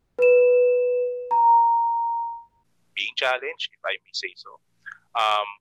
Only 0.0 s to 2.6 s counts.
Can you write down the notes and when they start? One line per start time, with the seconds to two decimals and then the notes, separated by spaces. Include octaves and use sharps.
0.19 B4 E7
1.31 A#5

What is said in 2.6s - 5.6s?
being challenged, if I may say so. Um,